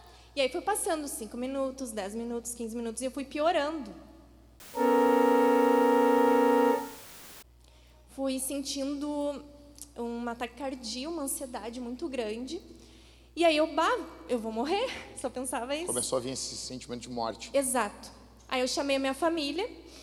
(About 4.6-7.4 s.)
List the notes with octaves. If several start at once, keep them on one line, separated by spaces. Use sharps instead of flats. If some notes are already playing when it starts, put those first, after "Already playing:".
B3 C#4 A4 A#4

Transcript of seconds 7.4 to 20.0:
Fui sentindo uma taquicardia, uma ansiedade muito grande. E aí eu, bah, eu vou morrer. Só pensava isso. Começou a vir esse sentimento de morte. Exato. Aí eu chamei a minha família,